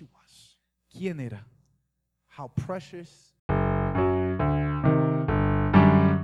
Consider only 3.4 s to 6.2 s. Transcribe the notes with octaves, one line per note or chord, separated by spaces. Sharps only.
F#1
F#2 F#3
D2
C3 D#3
G1
F#2 D3 G3 D4